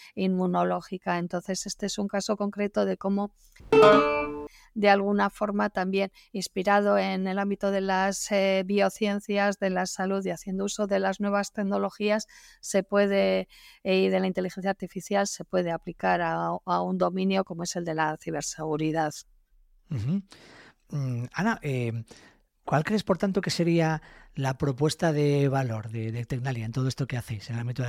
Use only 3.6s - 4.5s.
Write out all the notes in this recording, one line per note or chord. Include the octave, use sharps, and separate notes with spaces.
A4
G#3
D4